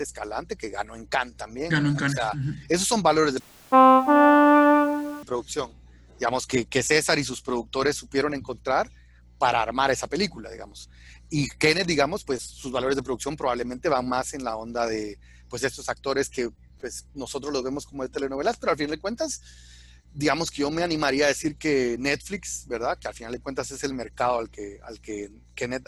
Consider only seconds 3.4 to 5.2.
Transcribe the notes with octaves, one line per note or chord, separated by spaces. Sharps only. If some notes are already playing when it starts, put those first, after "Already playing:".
C4
D4